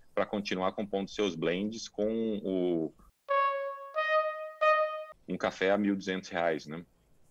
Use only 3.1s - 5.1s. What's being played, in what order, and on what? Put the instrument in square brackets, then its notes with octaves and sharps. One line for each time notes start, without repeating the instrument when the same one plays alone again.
[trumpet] C#5
D#5
D#5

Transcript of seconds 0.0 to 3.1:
para continuar compondo seus blends com o,